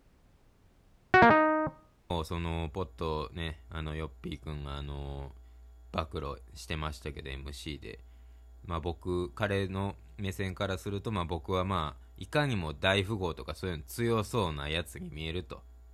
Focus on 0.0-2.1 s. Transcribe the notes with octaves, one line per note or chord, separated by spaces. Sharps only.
F#4
A#3
D#4